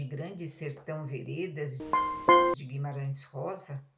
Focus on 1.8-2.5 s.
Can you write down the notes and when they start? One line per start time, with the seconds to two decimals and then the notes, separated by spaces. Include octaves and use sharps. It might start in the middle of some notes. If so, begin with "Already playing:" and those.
Already playing: D#4 A#4
1.93 C6
2.28 F4 C5 C6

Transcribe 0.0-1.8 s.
Grande Sertão Veredas